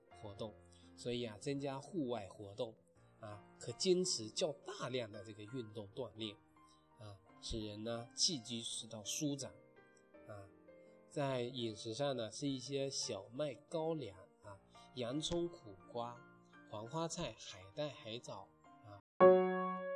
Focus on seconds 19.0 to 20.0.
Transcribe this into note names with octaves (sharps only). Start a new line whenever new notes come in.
F#3 C#5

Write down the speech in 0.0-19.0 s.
活动，所以啊，增加户外活动啊，可坚持较大量的这个运动锻炼啊，使人呢气机得到舒展啊。在饮食上呢，是一些小麦、高粱啊、洋葱、苦瓜、黄花菜、海带、海藻。